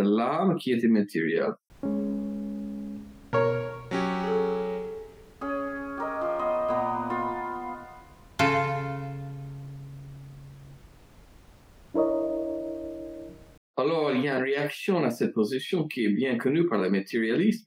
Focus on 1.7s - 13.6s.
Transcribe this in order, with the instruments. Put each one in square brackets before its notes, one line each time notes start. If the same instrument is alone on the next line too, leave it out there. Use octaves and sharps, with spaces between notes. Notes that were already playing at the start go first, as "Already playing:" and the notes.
[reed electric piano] G#3 C#4
[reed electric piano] B2 [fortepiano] A#4 C#5
[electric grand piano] F#3 C#4 G4
[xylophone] G#4 A4
[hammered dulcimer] C#4 G#4
G4 A#4 D#5
F3
B3 C5 D#5
A#2 B3 A#5
F4 B4
[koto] C#3 F4 A4
[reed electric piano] D4 E4 A#4 C#5 D#5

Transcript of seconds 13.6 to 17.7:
Alors, il y a une réaction à cette position qui est bien connue par les matérialistes